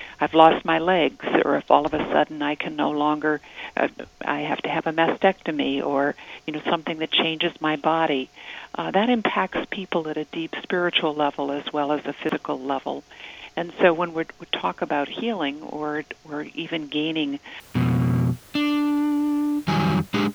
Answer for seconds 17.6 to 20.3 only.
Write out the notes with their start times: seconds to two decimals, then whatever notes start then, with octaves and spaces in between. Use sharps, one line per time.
17.75 F2 B2
18.55 D4
19.68 F2 D#3 F#3 G3 G#5
20.14 G#3 D4 G4 G#4